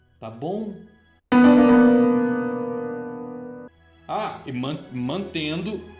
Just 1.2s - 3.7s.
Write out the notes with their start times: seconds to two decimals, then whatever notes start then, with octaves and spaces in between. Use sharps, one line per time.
1.32 B3
1.44 D4
1.57 A#3
1.69 B3